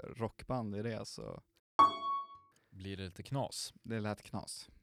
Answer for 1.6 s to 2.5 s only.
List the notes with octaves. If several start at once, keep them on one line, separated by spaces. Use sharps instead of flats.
C#6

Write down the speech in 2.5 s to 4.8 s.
Blir det lite knas. det lät knas.